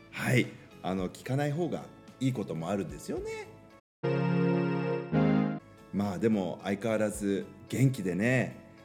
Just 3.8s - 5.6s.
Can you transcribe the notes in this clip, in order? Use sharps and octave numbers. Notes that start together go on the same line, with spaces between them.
C#3 F3 A#4 E7
D#2 D#3 G#3 C4 F5